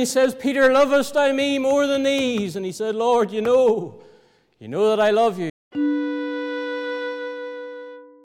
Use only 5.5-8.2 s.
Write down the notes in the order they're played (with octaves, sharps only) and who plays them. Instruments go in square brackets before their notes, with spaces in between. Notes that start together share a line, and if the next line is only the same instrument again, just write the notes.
[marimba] D4 [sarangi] B4